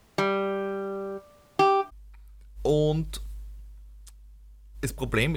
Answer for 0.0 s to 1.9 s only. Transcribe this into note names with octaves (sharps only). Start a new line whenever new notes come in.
G3
G4